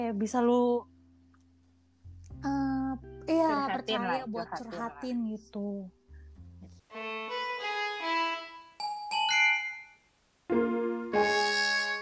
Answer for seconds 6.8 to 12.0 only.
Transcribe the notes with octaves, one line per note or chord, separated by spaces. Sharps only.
A3
B4
G#4
E4
G#5
G#5 A5 F#7
F#6 C7 D7
A#3 F4
G#3 C#5 G#5